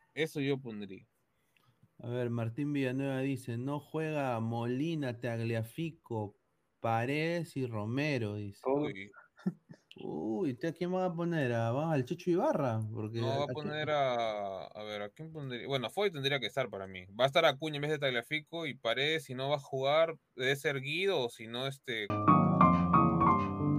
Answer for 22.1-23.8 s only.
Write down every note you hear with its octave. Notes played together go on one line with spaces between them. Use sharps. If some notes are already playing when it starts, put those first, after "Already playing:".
Already playing: G#2 D6
D#3 F#3 C#6 D#6
F2 C6 D6
C#3 E3 C#6 D#6
C#6
G2 C6 D6
D3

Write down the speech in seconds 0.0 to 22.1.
Eso yo pondría. A ver, Martín Villanueva dice, no juega Molina, Tagliafico, Paredes y Romero, dice. Uy, Uy, ¿usted a quién va a poner? ¿A, va al Chucho Ibarra? Porque no va a poner a. A ver, ¿a quién pondría? Bueno, Foy tendría que estar para mí. Va a estar Acuña en vez de Tagliafico y Paredes, si no va a jugar, debe ser Guido o si no, este.